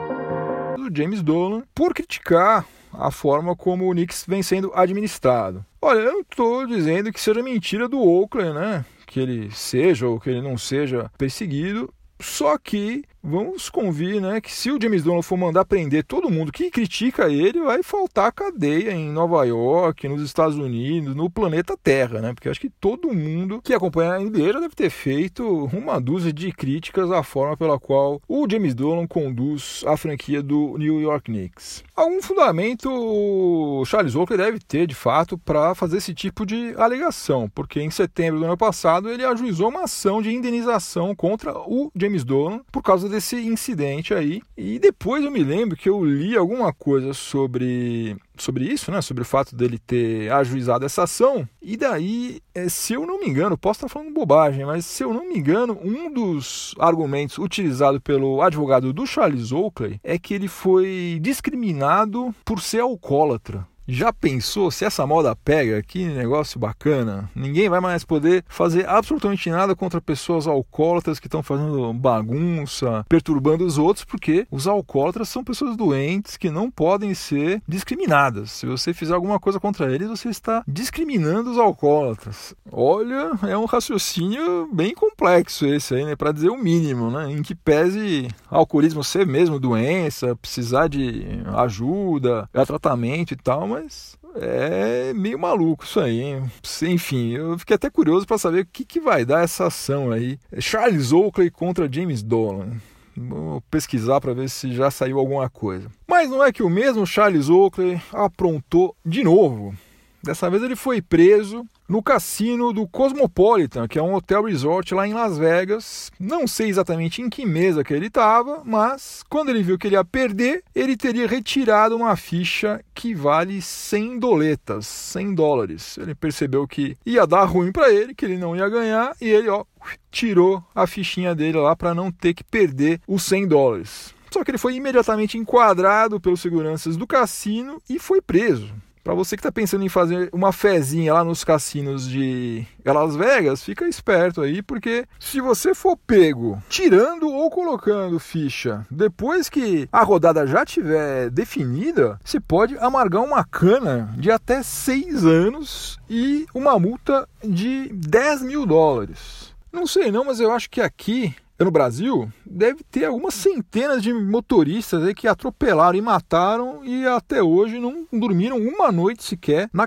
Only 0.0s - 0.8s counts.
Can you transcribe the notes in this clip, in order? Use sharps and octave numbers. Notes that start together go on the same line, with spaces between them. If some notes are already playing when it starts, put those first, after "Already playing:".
Already playing: D#2 A#4
C4
D#2
C4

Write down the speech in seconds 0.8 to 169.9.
do James Dolan por criticar a forma como o Knicks vem sendo administrado. Olha, eu estou dizendo que seja mentira do Oakland, né? Que ele seja ou que ele não seja perseguido. Só que vamos convir, né, que se o James Dolan for mandar prender todo mundo que critica ele, vai faltar cadeia em Nova York, nos Estados Unidos, no planeta Terra, né? Porque acho que todo mundo que acompanha a NBA já deve ter feito uma dúzia de críticas à forma pela qual o James Dolan conduz a franquia do New York Knicks. Algum fundamento Charles Oakley deve ter, de fato, para fazer esse tipo de alegação, porque em setembro do ano passado ele ajuizou uma ação de indenização contra o James Dolan por causa desse incidente aí. E depois eu me lembro que eu li alguma coisa sobre, sobre isso, né? Sobre o fato dele ter ajuizado essa ação. E daí, eh, se eu não me engano, posso estar falando bobagem, mas se eu não me engano, um dos argumentos utilizado pelo advogado do Charles Oakley é que ele foi discriminado por ser alcoólatra. Já pensou se essa moda pega? Que negócio bacana. Ninguém vai mais poder fazer absolutamente nada contra pessoas alcoólatras que estão fazendo bagunça, perturbando os outros, porque os alcoólatras são pessoas doentes que não podem ser discriminadas. Se você fizer alguma coisa contra eles, você está discriminando os alcoólatras. Olha, é um raciocínio bem complexo esse aí, né? Para dizer o mínimo, né? Em que pese alcoolismo ser mesmo doença, precisar de ajuda, tratamento e tal, mas mas é meio maluco isso aí, hein? Enfim, eu fiquei até curioso para saber o que, que vai dar essa ação aí. Charles Oakley contra James Dolan. Vou pesquisar para ver se já saiu alguma coisa. Mas não é que o mesmo Charles Oakley aprontou de novo. Dessa vez ele foi preso no cassino do Cosmopolitan, que é um hotel resort lá em Las Vegas. Não sei exatamente em que mesa que ele estava, mas quando ele viu que ele ia perder, ele teria retirado uma ficha que vale 100 doletas, 100 dólares. Ele percebeu que ia dar ruim para ele, que ele não ia ganhar, e ele ó, tirou a fichinha dele lá para não ter que perder os 100 dólares. Só que ele foi imediatamente enquadrado pelos seguranças do cassino e foi preso. Para você que está pensando em fazer uma fezinha lá nos cassinos de Las Vegas, fica esperto aí, porque se você for pego tirando ou colocando ficha depois que a rodada já tiver definida, você pode amargar uma cana de até seis anos e uma multa de 10 mil dólares. Não sei não, mas eu acho que aqui no Brasil, deve ter algumas centenas de motoristas aí que atropelaram e mataram e até hoje não dormiram uma noite sequer na